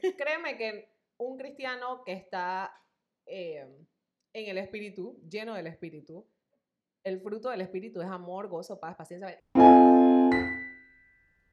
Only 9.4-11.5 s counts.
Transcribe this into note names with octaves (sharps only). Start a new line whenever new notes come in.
C4 F4 A4 D#5 G#5
B6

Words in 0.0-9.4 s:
Créeme que un cristiano que está eh, en el espíritu, lleno del espíritu, el fruto del espíritu es amor, gozo, paz, paciencia.